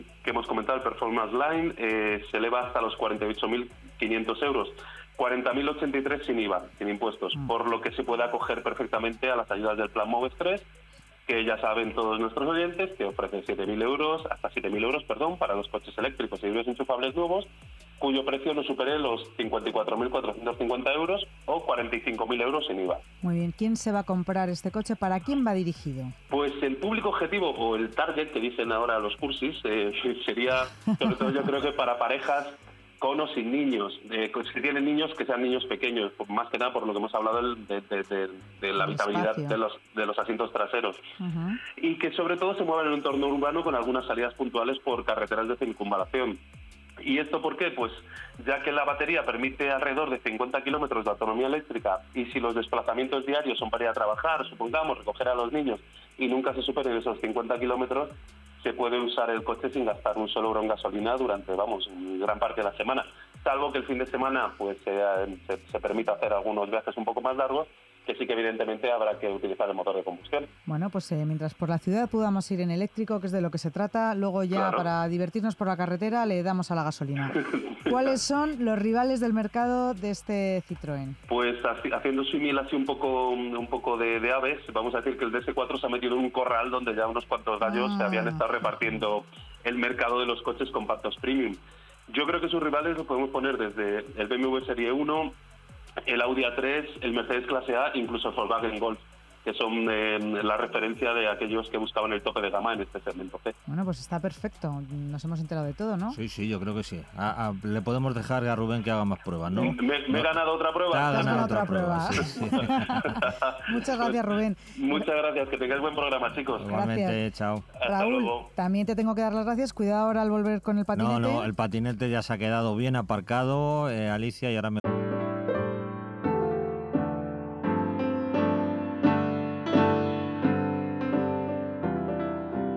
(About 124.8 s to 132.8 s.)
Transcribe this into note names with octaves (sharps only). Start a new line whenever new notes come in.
A2 G3 D4
D4
E4
C5
A2 G3 D5
E2 D3 A3 A4
G4
F4
G4
E2 D3 A3 D4
G2 F3 A3 C4
C4
G2 F3 A3 D4
G2 D3 A3 D4
E4
G2 D3 A3 D4
G2 D3 G3 C4
C4
G2 D3 G3 D4
D4
E2 C3 G3 F4
E4
D4
E4
C3 G3 F4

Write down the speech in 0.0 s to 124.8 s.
que hemos comentado, el Performance Line, eh, se eleva hasta los 48.500 euros. 40.083 sin IVA, sin impuestos, mm. por lo que se puede acoger perfectamente a las ayudas del Plan Moves 3 que ya saben todos nuestros oyentes que ofrece 7.000 euros, hasta 7.000 euros, perdón, para los coches eléctricos y híbridos enchufables nuevos, cuyo precio no supere los 54.450 euros o 45.000 euros en IVA. Muy bien, ¿quién se va a comprar este coche? ¿Para quién va dirigido? Pues el público objetivo o el target que dicen ahora los cursis eh, sería, sobre todo yo creo que para parejas con o sin niños. Eh, si tienen niños, que sean niños pequeños, más que nada por lo que hemos hablado de, la habitabilidad de los, de los asientos traseros. Y que sobre todo se muevan en un entorno urbano con algunas salidas puntuales por carreteras de circunvalación. ¿Y esto por qué? Pues ya que la batería permite alrededor de 50 kilómetros de autonomía eléctrica y si los desplazamientos diarios son para ir a trabajar, supongamos, recoger a los niños y nunca se superen esos 50 kilómetros, se puede usar el coche sin gastar un solo euro en gasolina durante, vamos, gran parte de la semana. Salvo que el fin de semana pues se, se permita hacer algunos viajes un poco más largos que sí que evidentemente habrá que utilizar el motor de combustión. Bueno, pues eh, mientras por la ciudad podamos ir en eléctrico, que es de lo que se trata, luego ya para divertirnos por la carretera le damos a la gasolina. ¿Cuáles son los rivales del mercado de este Citroën? Pues haciendo símil así un poco, un poco de, aves, vamos a decir que el DS4 se ha metido en un corral donde ya unos cuantos gallos se habían ah. estado repartiendo el mercado de los coches compactos premium. Yo creo que sus rivales los podemos poner desde el BMW Serie 1 el Audi A3, el Mercedes Clase A, incluso el Volkswagen Golf que son eh, la referencia de aquellos que buscaban el tope de gama en este segmento C. Bueno, pues está perfecto. Nos hemos enterado de todo, ¿no? Sí, sí, yo creo que sí. le podemos dejar a Rubén que haga más pruebas, ¿no? Me, he ganado otra prueba. Te ha ganado otra, prueba. Muchas gracias, Rubén. Muchas gracias. Que tengáis buen programa, chicos. Igualmente, chao. Raúl, también te tengo que dar las gracias. Cuidado ahora al volver con el patinete. No, no, el patinete ya se ha quedado bien aparcado, eh, Alicia, y ahora me